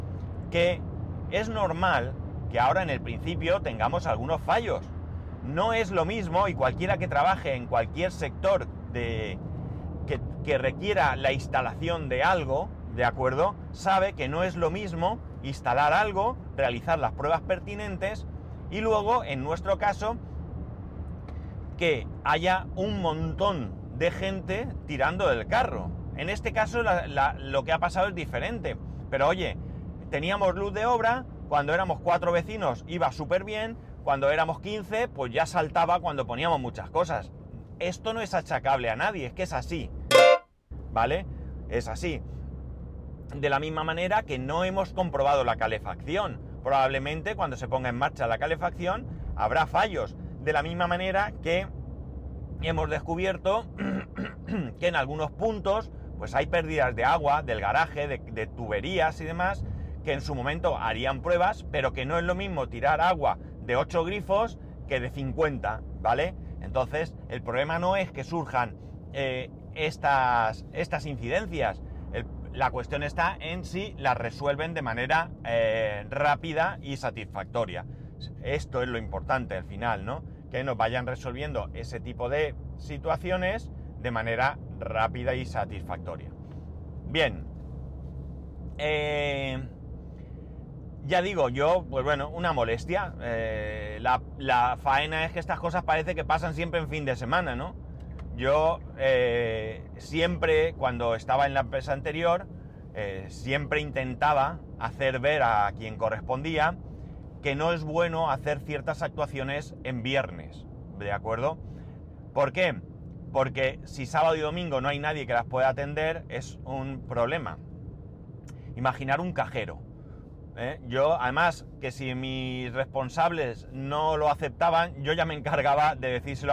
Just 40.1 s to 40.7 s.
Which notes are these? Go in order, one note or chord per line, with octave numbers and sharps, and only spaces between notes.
D4 C5 F5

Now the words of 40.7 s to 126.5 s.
¿vale? Es así de la misma manera que no hemos comprobado la calefacción. Probablemente cuando se ponga en marcha la calefacción habrá fallos. De la misma manera que hemos descubierto que en algunos puntos pues hay pérdidas de agua, del garaje, de, tuberías y demás, que en su momento harían pruebas, pero que no es lo mismo tirar agua de 8 grifos que de 50, ¿vale? Entonces, el problema no es que surjan eh, estas, estas incidencias, la cuestión está en si la resuelven de manera eh, rápida y satisfactoria. Esto es lo importante al final, ¿no? Que nos vayan resolviendo ese tipo de situaciones de manera rápida y satisfactoria. Bien. Eh, ya digo, yo, pues bueno, una molestia. Eh, la, faena es que estas cosas parece que pasan siempre en fin de semana, ¿no? Yo eh, siempre, cuando estaba en la empresa anterior, siempre intentaba hacer ver a quien correspondía que no es bueno hacer ciertas actuaciones en viernes, ¿de acuerdo? ¿Por qué? Porque si sábado y domingo no hay nadie que las pueda atender, es un problema. Imaginar un cajero. ¿Eh? Yo, además, que si mis responsables no lo aceptaban, yo ya me encargaba de decírselo